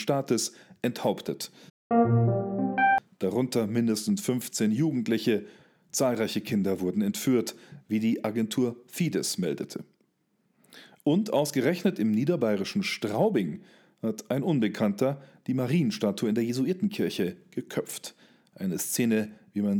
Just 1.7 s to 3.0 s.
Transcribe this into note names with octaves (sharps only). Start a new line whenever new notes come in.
A#3
A#2
G3
C4
G5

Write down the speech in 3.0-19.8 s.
darunter mindestens 15 Jugendliche, Zahlreiche Kinder wurden entführt, wie die Agentur Fides meldete. Und ausgerechnet im niederbayerischen Straubing hat ein Unbekannter die Marienstatue in der Jesuitenkirche geköpft. Eine Szene, wie man